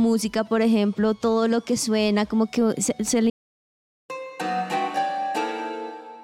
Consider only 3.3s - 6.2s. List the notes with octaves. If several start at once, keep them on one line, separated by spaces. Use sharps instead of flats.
C5
F#3 A#3 B3 D#4 F#4
G#3 D4 F#4 B4 E5 G5
C#5 D5 G5
A#3 D#4 E4 A4 A#4 C5